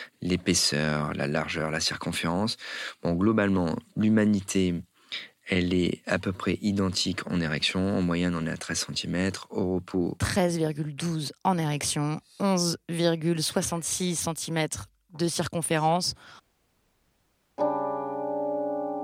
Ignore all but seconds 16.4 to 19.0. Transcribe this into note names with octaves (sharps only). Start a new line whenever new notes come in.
C#3 G3 D4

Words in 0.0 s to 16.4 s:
l'épaisseur, la largeur, la circonférence. Bon, globalement, l'humanité elle est à peu près identique en érection. En moyenne, on est à 13 cm. Au repos. 13,12 en érection, 11,66 cm de circonférence